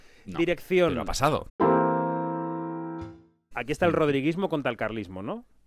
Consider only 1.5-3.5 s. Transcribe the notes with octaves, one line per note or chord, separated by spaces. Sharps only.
E3 A#3 C4 E4 G4 A4